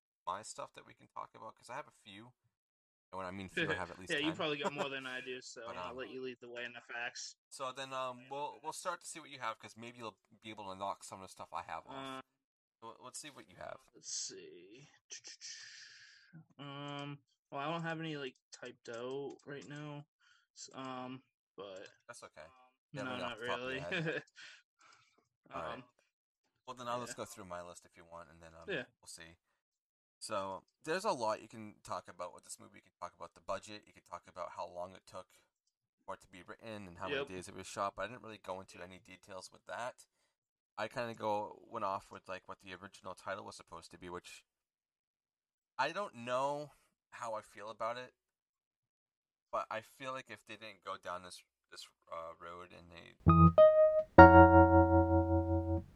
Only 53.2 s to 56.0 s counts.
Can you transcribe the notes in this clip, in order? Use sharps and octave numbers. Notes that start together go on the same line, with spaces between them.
F2 E3 D#6
D#5
F2 E4 C#5 F#5 A#5 F6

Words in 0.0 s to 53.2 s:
my stuff that we can talk about because I have a few. And when I mean few, I have at least yeah, you probably got more than I do, so But, I'll um, let you lead the way in the facts. So then, um, we'll we'll start to see what you have because maybe you'll be able to knock some of the stuff I have off. Uh, So let's see what you have. let's see. Um, well, I don't have any like typed out right now. Um, but That's okay. Yeah, no, not the top of your really. head. All right. um, Well, then I'll just go through my list if you want, and then um, Yeah. we'll see. So there's a lot you can talk about with this movie. You can talk about the budget. You can talk about how long it took for it to be written and how Yep. many days it was shot. But I didn't really go into any details with that. I kind of go went off with like what the original title was supposed to be, which I don't know how I feel about it. But I feel like if they didn't go down this this uh, road and they